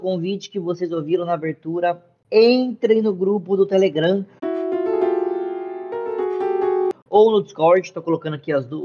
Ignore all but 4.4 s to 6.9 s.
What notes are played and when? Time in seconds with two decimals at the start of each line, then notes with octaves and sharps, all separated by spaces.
4.42 E4 F#4
4.72 F4
4.86 A4
4.93 G#4
5.01 F4 G4
5.92 A#4
6.06 A4
6.18 F#4 G#4
6.40 G4 A4
6.61 F#4 G#4